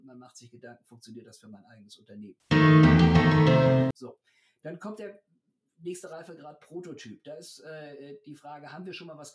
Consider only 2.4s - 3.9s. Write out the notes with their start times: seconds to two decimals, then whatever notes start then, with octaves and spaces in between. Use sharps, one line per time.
2.51 D#3 A3 D#4
2.83 E2 G4
2.99 G4
3.15 D#3 A3 D#4 A4
3.31 B4
3.47 C3 C5